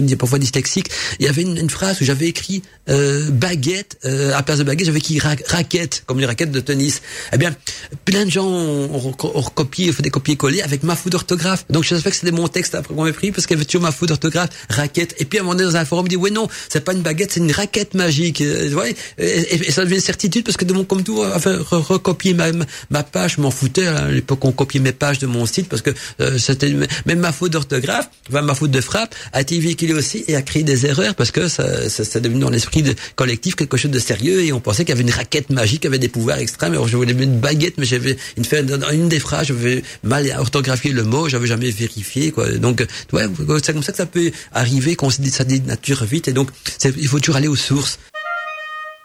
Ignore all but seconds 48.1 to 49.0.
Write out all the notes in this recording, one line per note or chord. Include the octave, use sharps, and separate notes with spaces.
D#5
F5
D#5
D#6
D#5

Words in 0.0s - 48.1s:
parfois dyslexique. Il y avait une, phrase où j'avais écrit euh, baguette euh, à place de baguette, j'avais écrit raquette comme les raquettes de tennis. Eh bien, plein de gens ont, recopié, ont fait des copier-coller avec ma faute d'orthographe. Donc je savais que c'était mon texte après qu'on m'ait pris parce qu'il y avait toujours ma faute d'orthographe, raquette. Et puis à un moment donné dans un forum, dit ouais non, c'est pas une baguette, c'est une raquette magique. Euh, et, ça devient une certitude parce que de mon comme tout, enfin, recopier ma, ma page, je m'en foutais hein, à l'époque on copiait mes pages de mon site parce que euh, c'était même ma faute d'orthographe, enfin, ma faute de frappe a été véhiculée aussi et a créé des erreurs parce que ça, ça, ça devenu dans l'esprit collectif quelque chose de sérieux et on pensait qu'il y avait une raquette magique, avait des pouvoirs extrêmes. Alors je voulais mettre une baguette, mais j'avais une, une des phrases, j'avais mal orthographié le mot, j'avais jamais vérifié quoi. Donc ouais, c'est comme ça que ça peut arriver qu'on se dit ça dénature vite et donc il faut toujours aller aux sources.